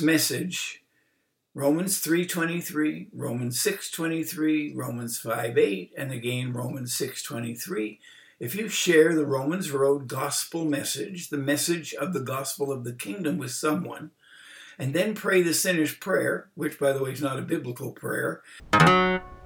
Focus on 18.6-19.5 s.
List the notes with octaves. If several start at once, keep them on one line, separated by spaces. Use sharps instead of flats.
G#2
E2
F#3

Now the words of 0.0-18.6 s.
message, Romans 3:23, Romans 6:23, Romans 5:8, and again Romans 6:23, if you share the Romans Road gospel message, the message of the gospel of the kingdom with someone, and then pray the sinner's prayer, which, by the way, is not a biblical prayer,